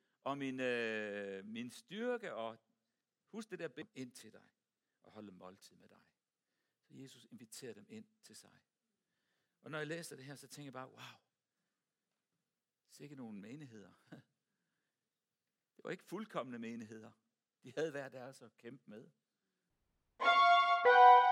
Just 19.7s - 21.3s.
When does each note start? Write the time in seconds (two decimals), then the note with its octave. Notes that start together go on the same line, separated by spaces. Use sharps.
20.22 F5 C#6
20.85 B4 F#5 G5